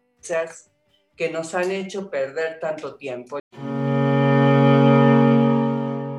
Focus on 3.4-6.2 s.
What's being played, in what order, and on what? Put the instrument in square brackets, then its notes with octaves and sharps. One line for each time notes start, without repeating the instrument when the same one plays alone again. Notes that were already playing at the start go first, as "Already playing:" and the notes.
[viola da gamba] C#3 A#3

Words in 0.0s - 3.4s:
esas que nos han hecho perder tanto tiempo.